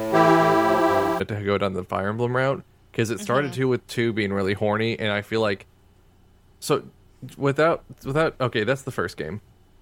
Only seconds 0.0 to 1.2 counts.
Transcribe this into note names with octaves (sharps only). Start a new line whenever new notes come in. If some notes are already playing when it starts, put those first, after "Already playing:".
Already playing: A2
E3 E4 G4
A2
F3
G2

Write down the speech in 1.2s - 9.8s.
it to go down the Fire Emblem route because it started Mm-hmm. too with two being really horny, and I feel like so without without okay, that's the first game.